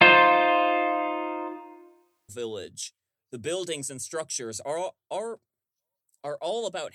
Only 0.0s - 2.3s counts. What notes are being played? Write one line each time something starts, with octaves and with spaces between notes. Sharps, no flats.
D#4 F4 C5